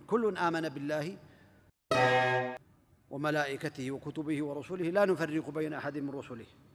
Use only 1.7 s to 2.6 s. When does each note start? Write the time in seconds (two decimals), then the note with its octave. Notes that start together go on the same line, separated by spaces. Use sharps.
1.91 B2 D#5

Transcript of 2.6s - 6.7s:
وملائكته وكتبه ورسله لا نفرق بين أحد من رسله.